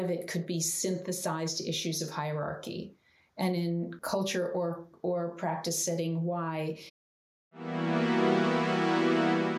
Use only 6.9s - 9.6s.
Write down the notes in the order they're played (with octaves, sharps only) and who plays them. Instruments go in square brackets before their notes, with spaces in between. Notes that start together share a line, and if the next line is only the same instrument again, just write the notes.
[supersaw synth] E3 G3 A#3 B3 E4 F#4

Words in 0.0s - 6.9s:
of it could be synthesized to issues of hierarchy. And in culture or, or practice setting Y,